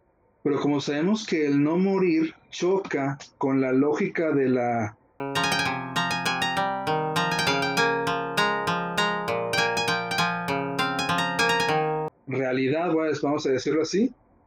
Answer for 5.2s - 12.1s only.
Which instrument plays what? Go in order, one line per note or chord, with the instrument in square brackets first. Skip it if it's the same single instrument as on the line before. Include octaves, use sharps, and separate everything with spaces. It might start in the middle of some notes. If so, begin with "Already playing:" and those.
Already playing: [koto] C#3
F3 A#5
G#5
G5
G#5
C3
F3 A#5
G#5
C3 G#5
A#5
G3
D#3
F3 A#5
G#5
G5
C#3 F5
G5
A#3 G#5
F3
G#3 A#5
F3
G#3 A#5
A#2
A#3 G5 G#5
G#5
F3 G5
G5
F3 G#5
C#3
C4 F5
G#5
F3
A#5
A#3 G#5
A#5
G#5
D#3